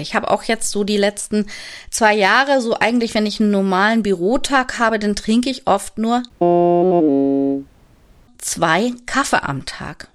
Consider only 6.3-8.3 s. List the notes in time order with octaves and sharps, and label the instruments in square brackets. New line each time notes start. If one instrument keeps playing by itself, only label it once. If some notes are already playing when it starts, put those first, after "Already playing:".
[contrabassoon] F3
F#3
F3
D#3
C#3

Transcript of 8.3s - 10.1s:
zwei Kaffee am Tag.